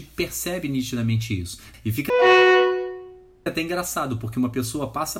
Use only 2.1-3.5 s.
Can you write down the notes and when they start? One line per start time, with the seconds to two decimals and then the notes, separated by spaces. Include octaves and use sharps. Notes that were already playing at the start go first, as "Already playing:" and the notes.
Already playing: B4
2.20 F#4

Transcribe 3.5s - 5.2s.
até engraçado porque uma pessoa passa